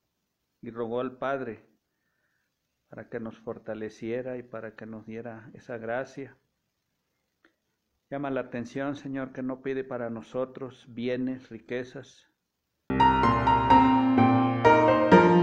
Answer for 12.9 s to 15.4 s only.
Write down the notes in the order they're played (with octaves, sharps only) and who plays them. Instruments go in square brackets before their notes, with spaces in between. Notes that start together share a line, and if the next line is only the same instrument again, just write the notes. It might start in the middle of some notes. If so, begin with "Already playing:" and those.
Already playing: [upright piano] C2
A#5
A#2 C6
A#5
C4 A#5
A#2 G5
D#4 A#4
C5
F3 A#4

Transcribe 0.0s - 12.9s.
y rogó al Padre para que nos fortaleciera y para que nos diera esa gracia. Llama la atención, Señor, que no pide para nosotros bienes, riquezas,